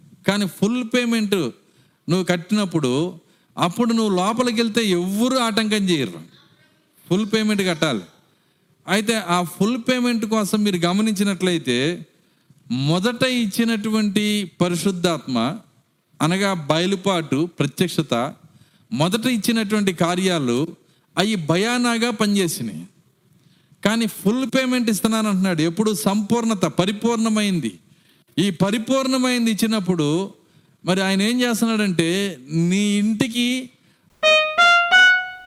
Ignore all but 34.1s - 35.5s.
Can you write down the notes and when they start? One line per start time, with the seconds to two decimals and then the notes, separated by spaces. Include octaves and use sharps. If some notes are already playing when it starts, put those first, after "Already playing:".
34.23 D#5
34.58 F5
34.92 F#5